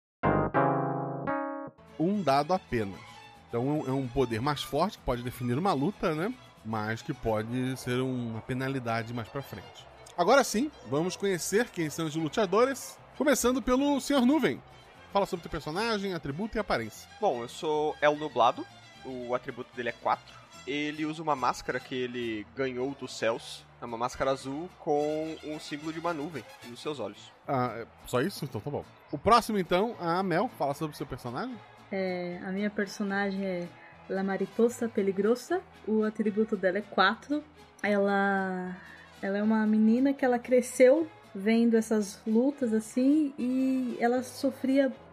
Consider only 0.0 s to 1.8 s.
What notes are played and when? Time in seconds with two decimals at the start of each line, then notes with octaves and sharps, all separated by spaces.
0.23 G1 D#3 G#3 A#4 C5 F5
0.54 C#3 E3 C4 C#4 G4
1.27 C#4 D#4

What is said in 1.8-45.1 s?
um dado apenas. Então é um poder mais forte que pode definir uma luta, né? Mas que pode ser uma penalidade mais pra frente. Agora sim, vamos conhecer quem são os lutadores, começando pelo Sr. Nuvem. Fala sobre o teu personagem, atributo e aparência. Bom, eu sou El Nublado, o atributo dele é 4. Ele usa uma máscara que ele ganhou dos céus. É uma máscara azul com um símbolo de uma nuvem nos seus olhos. Ah, é só isso? Então tá bom. O próximo, então, a Mel. Fala sobre o seu personagem. É, a minha personagem é La Mariposa Peligrosa. O atributo dela é 4. Ela ela é uma menina que ela cresceu vendo essas lutas assim e ela sofria